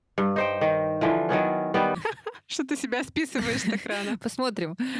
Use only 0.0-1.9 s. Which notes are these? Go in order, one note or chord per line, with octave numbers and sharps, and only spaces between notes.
G2
D#4 C5 G5
D#3
D3 E3 F3
D#3 F#3 B3 C#4
D#3 G3 B3